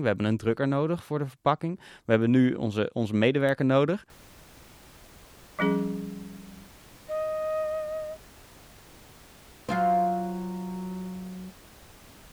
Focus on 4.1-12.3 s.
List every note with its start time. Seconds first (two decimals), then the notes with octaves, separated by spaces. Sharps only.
5.59 F3 G3 C#4 G#4
7.09 D#5
9.69 F#3 F4 C5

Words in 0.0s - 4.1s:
We hebben een drukker nodig voor de verpakking. We hebben nu onze, onze medewerker nodig.